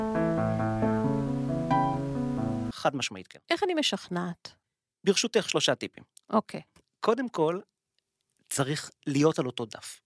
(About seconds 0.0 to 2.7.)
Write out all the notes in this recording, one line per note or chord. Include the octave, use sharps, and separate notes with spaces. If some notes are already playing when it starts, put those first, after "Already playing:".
Already playing: A3
E3
A2
A2
A3
C#3
B3
E3
C#3 G5 B5
C#3
B3
A2